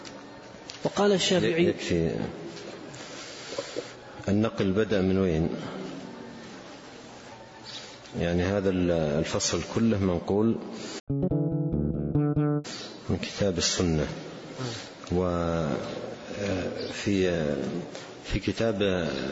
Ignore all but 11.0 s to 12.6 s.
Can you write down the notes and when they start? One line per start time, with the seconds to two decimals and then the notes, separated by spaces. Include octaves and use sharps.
11.10 C#3
11.22 F#3
11.31 D3 E3
11.52 D3
11.73 D2
11.94 D2
12.15 D3
12.36 D3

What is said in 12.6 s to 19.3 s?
من كتاب السنة. وفي في كتاب